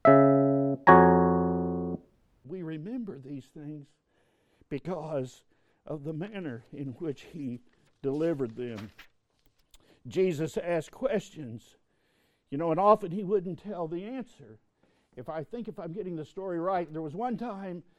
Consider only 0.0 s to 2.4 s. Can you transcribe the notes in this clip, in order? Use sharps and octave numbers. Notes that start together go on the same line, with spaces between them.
C#3 E5
F2 F#4 C#5 G#5 A#5